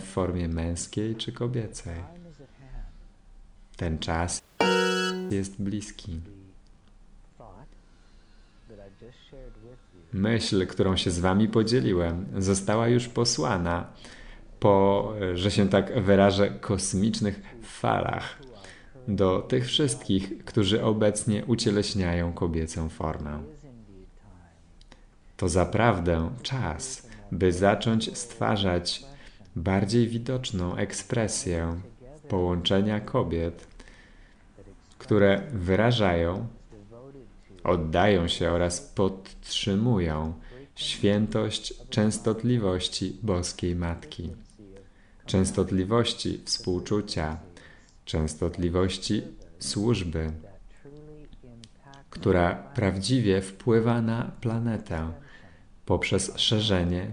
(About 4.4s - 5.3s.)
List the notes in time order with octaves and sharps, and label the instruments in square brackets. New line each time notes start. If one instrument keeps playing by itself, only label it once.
[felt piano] F#3 B4 [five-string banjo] A#4 [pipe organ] E6 F#6 G#6